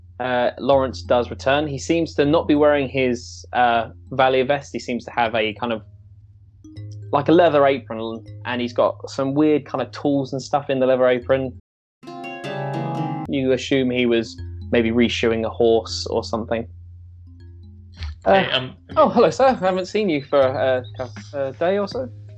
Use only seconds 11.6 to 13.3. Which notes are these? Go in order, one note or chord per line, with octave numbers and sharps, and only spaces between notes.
C4 F4
C#5
C#3 G3 E5 A5
E3 G#3 A#3
D#3 C4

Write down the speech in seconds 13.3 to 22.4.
You assume he was maybe reshoeing a horse or something. Uh, Hey, um, oh, hello, sir. I haven't seen you for uh, a day or so.